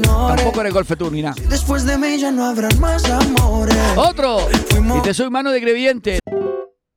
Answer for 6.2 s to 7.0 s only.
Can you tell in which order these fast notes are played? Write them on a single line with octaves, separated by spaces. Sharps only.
E5 G4 F5 F#4 C5